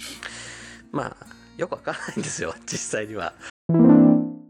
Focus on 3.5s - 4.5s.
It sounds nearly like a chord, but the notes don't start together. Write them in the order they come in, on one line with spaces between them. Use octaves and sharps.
E3 E4 A#3 C4 D4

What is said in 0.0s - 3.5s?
まあよくわからないんですよ実際には